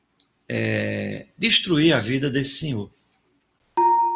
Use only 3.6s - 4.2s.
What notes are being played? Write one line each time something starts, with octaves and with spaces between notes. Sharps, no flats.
F4 A#5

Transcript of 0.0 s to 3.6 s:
é, destruir a vida desse senhor.